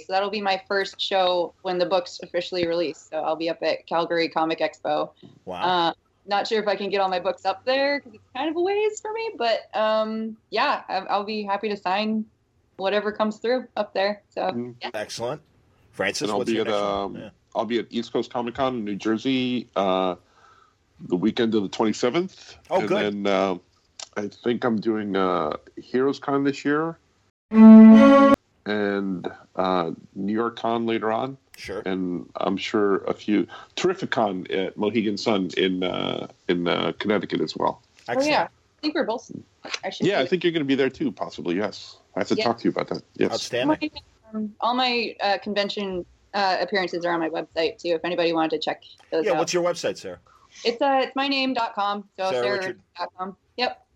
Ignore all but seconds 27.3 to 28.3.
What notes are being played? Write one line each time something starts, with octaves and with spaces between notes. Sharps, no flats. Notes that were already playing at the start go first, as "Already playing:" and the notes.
A3
C#4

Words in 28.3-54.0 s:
and uh, New York Con later on. Sure. And I'm sure a few Terrificon at Mohegan Sun in uh, in uh, Connecticut as well. Excellent. Oh yeah, I think we're both. Actually, yeah, I think you're going to be there too. Possibly, yes. I have to yeah. talk to you about that. Yes. Outstanding. Um, all my uh, convention uh, appearances are on my website too. If anybody wanted to check those yeah, out. what's your website, Sara? It's uh, it's myname.com. So Sara.com. Yep.